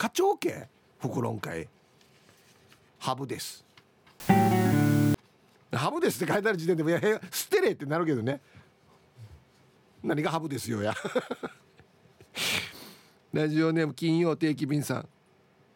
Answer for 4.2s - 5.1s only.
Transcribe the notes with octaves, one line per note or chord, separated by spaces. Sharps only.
A2 F#3 G3 G4
F#3 F#4
C#4
D3 D4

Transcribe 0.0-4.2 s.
課長家。フクロン会。ハブです。